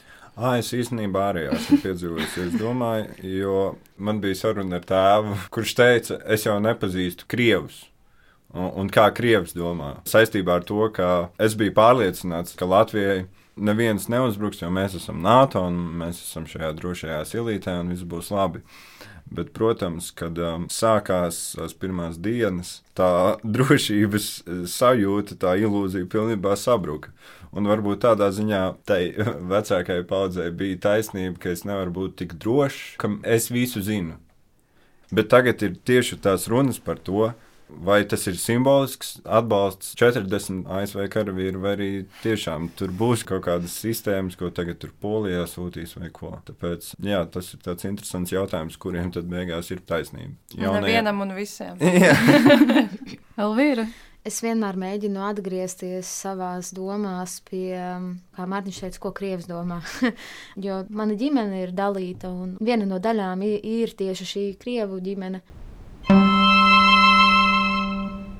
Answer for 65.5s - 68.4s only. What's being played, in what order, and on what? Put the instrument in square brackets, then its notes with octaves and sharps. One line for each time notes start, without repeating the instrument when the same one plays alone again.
[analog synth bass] G3 [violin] C6 E6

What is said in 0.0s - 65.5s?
Ah, es īstenībā arī esmu piedzīvojis. Es domāju, jo man bija saruna ar tēvu, kurš teica, es jau nepazīstu krievus. Un, un kā krievs domā? Saistībā ar to, ka es biju pārliecināts, ka Latvijai neviens neuzbruks, jo mēs esam NATO un mēs esam šajā drošajā silītē un viss būs labi. Bet, protams, kad um, sākās tās pirmās dienas, tā drošības sajūta, tā ilūzija pilnībā sabruka. Un varbūt tādā ziņā tai vecākajai paudzei bija taisnība, ka es nevaru būt tik drošs, ka es visu zinu. Bet tagad ir tieši tās runas par to, Vai tas ir simbolisks atbalsts 40 ASV karavīru, vai arī tiešām tur būs kaut kādas sistēmas, ko tagad tur Polijā sūtīs vai ko. Tāpēc jā, tas ir tāds interesants jautājums, kuriem tad beigās ir taisnība. Jaunie... Nevienam un visiem. Elvīra. Es vienmēr mēģinu atgriezties savā domās pie, kā Mārtiņš teica, ko Krievs domā. jo mana ģimene ir dalīta, un viena no daļām ir, ir tieši šī Krievu ģimene.